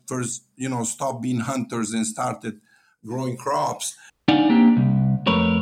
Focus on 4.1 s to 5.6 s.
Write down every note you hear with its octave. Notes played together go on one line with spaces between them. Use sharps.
D4 D#4 D5 F5 F#5 G#5
A#3 C4 D4 G4
C2
F2 A3 A#4 B4 C#5